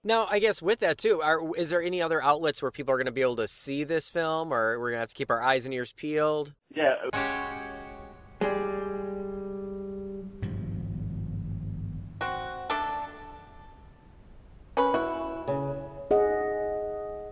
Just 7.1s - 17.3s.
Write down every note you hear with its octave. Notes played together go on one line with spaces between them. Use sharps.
G#3 C#4 F#4 G4 C#5
G3 G#3
G#1 G2 B2 F3
C4 F#4
A3 D4 A4
C#4 B4
E4 F#4
C#3
G#4 D#5 F#5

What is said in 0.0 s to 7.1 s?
Now, I guess with that too, are, is there any other outlets where people are going to be able to see this film, or we're going to have to keep our eyes and ears peeled? Yeah,